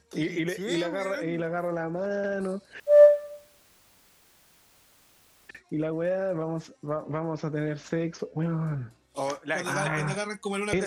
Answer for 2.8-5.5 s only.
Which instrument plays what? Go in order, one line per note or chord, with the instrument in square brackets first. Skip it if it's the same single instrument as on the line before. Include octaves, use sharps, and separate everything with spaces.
[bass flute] D5